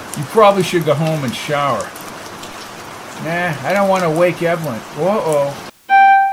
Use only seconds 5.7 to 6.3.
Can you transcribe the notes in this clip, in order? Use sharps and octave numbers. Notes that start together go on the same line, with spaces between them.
G5